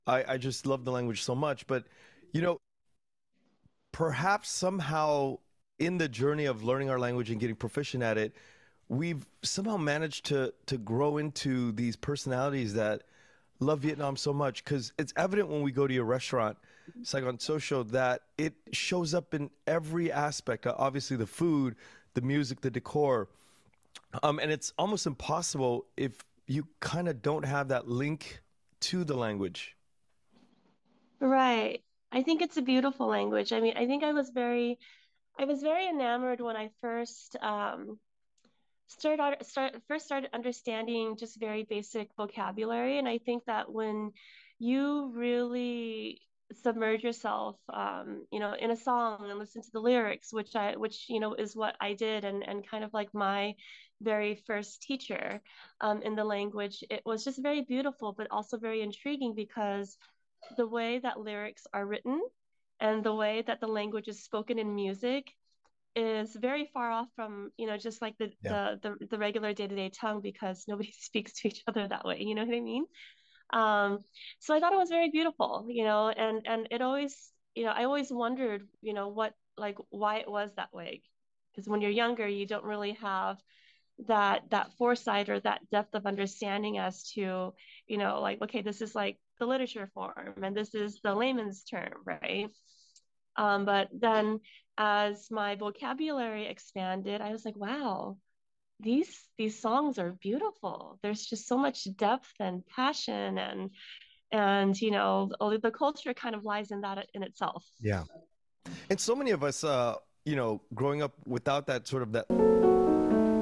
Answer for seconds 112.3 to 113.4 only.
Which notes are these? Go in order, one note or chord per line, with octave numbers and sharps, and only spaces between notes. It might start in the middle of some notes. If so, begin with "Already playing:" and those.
Already playing: F#3 A#3 C4
A4
F#4
D#4
A3